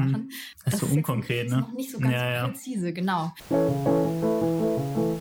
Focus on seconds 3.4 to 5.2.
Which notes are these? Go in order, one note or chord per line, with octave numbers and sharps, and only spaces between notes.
E3 C#4 A4 C#5
C#3
E3 C#4 A4 C#5
E3
A3 E4 B4
E3
A3 E4 B4
C#3
E3 A3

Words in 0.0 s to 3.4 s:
machen. Das, ist so unkonkret, ne? Noch nicht so ganz ja, ja. präzise, genau.